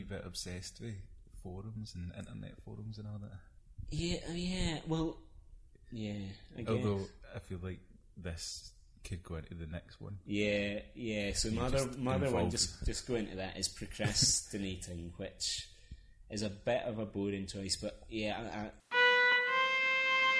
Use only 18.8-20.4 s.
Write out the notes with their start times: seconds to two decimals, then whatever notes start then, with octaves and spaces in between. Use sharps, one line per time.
18.93 B4
19.49 C5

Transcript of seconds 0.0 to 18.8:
bit obsessed with forums and internet forums and all that. Yeah, oh, yeah. Well, yeah. I guess. Although I feel like this could go into the next one. Yeah, yeah. So my other, my other one, just just go into that is procrastinating, which is a bit of a boring choice, but yeah,